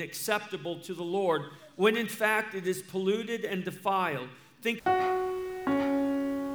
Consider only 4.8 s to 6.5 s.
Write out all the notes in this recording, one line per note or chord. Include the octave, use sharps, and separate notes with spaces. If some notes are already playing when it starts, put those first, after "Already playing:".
F#4
C#4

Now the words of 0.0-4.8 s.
acceptable to the Lord, when in fact it is polluted and defiled. Think